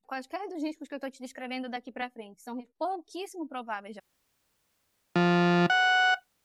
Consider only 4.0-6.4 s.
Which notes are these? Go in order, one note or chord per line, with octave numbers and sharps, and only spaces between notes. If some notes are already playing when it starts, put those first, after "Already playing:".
F3
F#5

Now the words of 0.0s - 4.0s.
Quaisquer dos riscos que eu estou te descrevendo daqui para frente são pouquíssimo prováveis de